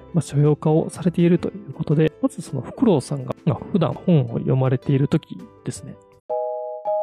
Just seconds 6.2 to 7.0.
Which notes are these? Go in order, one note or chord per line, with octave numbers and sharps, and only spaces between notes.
B4 D#5 G#5
D#5 G#5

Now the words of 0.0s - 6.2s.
まあ、書評家をされているということで、まずそのフクロウさんが、まあ、普段本を読まれているときですね、